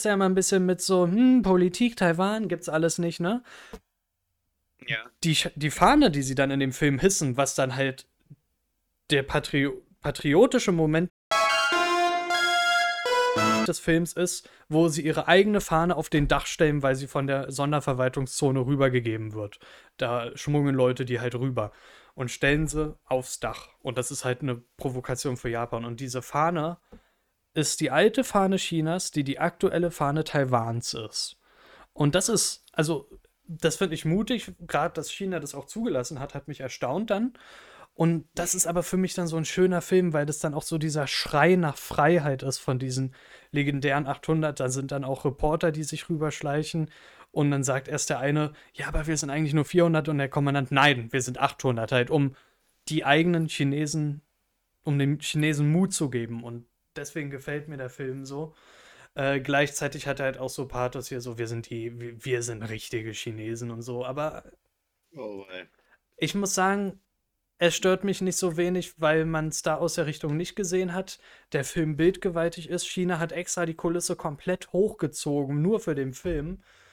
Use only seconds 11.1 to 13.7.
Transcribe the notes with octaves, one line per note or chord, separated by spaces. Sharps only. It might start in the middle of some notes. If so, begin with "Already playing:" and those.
E5 G#5 C#6
F6 G6
F4
F5 G#6
B4
A2 E5 E6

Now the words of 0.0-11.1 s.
es ja immer ein bisschen mit so, hm, Politik, Taiwan, gibt's alles nicht, ne? Ja. Die, die Fahne, die sie dann in dem Film hissen, was dann halt der Patri patriotische Moment